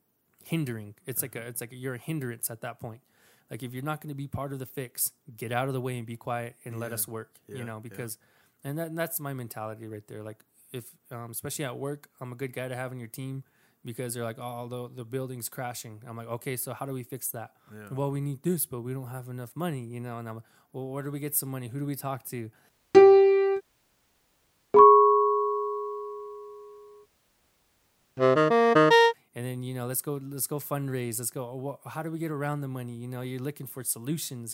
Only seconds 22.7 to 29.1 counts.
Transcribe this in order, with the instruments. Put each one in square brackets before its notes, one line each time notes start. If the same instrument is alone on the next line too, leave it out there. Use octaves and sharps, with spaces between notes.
[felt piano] G4
[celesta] G#4 B5 C#6
[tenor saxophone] C3
D#3
A#3
D#3
A#4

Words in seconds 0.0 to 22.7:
hindering. It's like a, it's like a, you're a hindrance at that point. Like if you're not going to be part of the fix, get out of the way and be quiet and let us work. Yeah. You know, Yeah. And that that's my mentality right there. Like if um, especially at work, I'm a good guy to have in your team because they're like, oh, the the building's crashing. I'm like, okay, so how do we fix that? Yeah. Well, we need this, but we don't have enough money, you know. And I'm, well, where do we get some money? Who do we talk to?